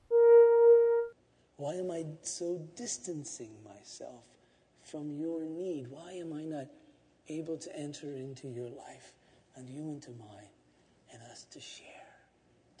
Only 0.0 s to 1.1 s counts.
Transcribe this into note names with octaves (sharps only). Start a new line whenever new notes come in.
A#4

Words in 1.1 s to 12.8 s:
Why am I so distancing myself from your need? Why am I not able to enter into your life and you into mine and us to share?